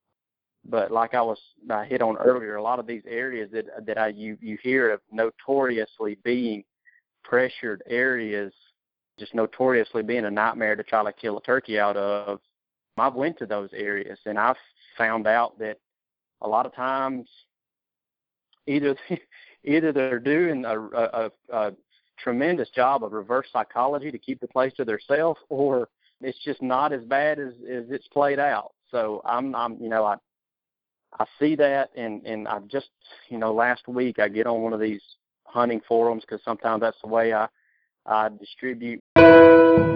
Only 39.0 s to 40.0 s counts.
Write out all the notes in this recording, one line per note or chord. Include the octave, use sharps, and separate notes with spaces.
E4 B4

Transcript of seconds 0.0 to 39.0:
But like I was I hit on earlier, a lot of these areas that that I you you hear of notoriously being pressured areas, just notoriously being a nightmare to try to kill a turkey out of. I've went to those areas and I've found out that a lot of times either either they're doing a, a, a tremendous job of reverse psychology to keep the place to themselves, or it's just not as bad as as it's played out. So I'm I'm you know I I see that and and I just you know last week I get on one of these hunting forums because sometimes that's the way I I distribute